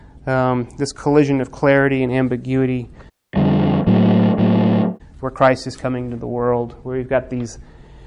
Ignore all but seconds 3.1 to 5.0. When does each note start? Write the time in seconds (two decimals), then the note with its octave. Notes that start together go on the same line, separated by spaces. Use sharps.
3.36 F2 D3 G3
3.87 A2 F#3 A#3
4.38 A2 F#3 A#3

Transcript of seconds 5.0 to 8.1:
where Christ is coming to the world, where we've got these